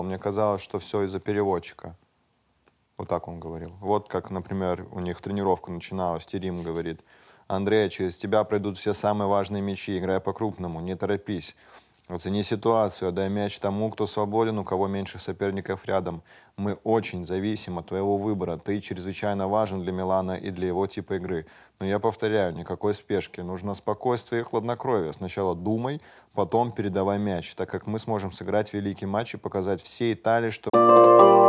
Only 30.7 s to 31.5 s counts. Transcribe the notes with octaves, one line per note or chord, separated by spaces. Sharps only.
A#2 D5
C5
A#2
C5
G3 D5